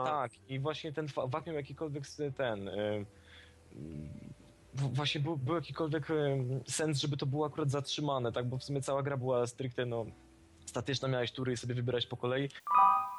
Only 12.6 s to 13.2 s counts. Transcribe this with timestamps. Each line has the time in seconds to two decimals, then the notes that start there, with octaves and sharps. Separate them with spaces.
12.67 D6
12.71 B5
12.75 D#6
12.78 G5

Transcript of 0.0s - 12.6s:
Tak, i właśnie ten VAT miał jakikolwiek ten. Właśnie był, był jakikolwiek sens, żeby to było akurat zatrzymane, tak? Bo w sumie cała gra była stricte no, statyczna, miałeś tury i sobie wybierać po kolei.